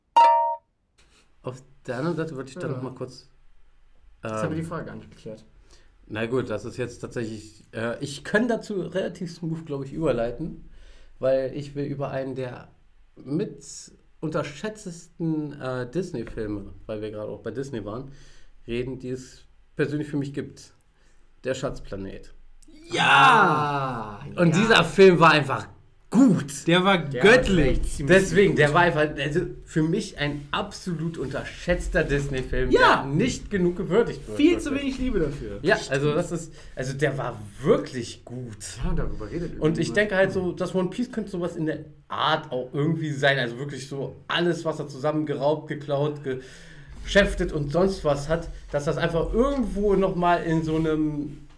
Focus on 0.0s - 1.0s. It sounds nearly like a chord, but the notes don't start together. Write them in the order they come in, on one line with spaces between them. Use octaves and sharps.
A#5 E5 D5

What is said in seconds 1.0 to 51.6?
Auf der anderen Seite würde ich da Ja. noch mal kurz... Das habe ich die Ähm, Frage gar nicht geklärt. Na gut, das ist jetzt tatsächlich... Äh, ich kann dazu relativ smooth, glaube ich, überleiten, weil ich will über einen der mit unterschätztesten äh, Disney-Filme, weil wir gerade auch bei Disney waren, reden, die es persönlich für mich gibt. Der Schatzplanet. Ja! Und ja. dieser Film war einfach gut. Der war Der göttlich. war Deswegen, der war einfach also für mich ein absolut unterschätzter Disney-Film, Ja. der nicht genug gewürdigt wird. Viel zu wenig Liebe dafür. Ja, also das ist, also der war wirklich gut. Ja, darüber redet Und ich denke halt so, das One Piece könnte sowas in der Art auch irgendwie sein. Also wirklich so alles, was er zusammengeraubt, geklaut, geschäftet und sonst was hat, dass das einfach irgendwo nochmal in so einem